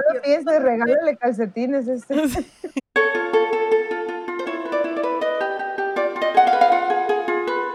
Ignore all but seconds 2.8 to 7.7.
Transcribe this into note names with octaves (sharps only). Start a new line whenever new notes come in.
A4 C#5
F4
A4
A4
A4
F4
F4
F4
C5
E4 C#5
B4
D5
E4
D5
B4
B4 D#5
G4
G4
G4
F4 D5
F4
D#5
G#4 F#5
F5
B4
F5
F4 F#5
G#4
G#4
F4
B4